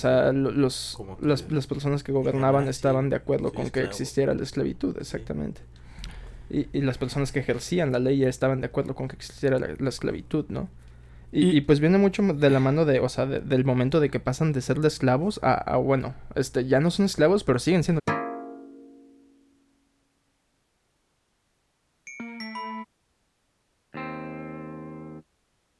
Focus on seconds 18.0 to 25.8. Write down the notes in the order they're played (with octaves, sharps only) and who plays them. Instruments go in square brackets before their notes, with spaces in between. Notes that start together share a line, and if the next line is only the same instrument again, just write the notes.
[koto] A#3 C#4 E4 F4 G#4 A#4
[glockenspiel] C#7 D7
[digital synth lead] A#3
[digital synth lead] A3 [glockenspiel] B6
[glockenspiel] B5
[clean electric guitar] D#2 C4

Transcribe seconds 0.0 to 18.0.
O sea, los, las, las, personas que gobernaban estaban de acuerdo con que existiera la esclavitud, exactamente y, y, las personas que ejercían la ley ya estaban de acuerdo con que existiera la, esclavitud, ¿no? Y, y, pues viene mucho de la mano de, o sea, del momento de que pasan de ser de esclavos a, bueno, este, ya no son esclavos, pero siguen siendo